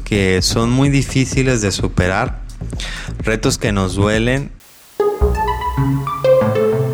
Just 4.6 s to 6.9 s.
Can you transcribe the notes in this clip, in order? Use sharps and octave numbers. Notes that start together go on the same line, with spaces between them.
G#4
B1
A5
B5
B5
C#3
D6
C5
A2
A4
C3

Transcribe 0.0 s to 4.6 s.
que son muy difíciles de superar, retos que nos duelen,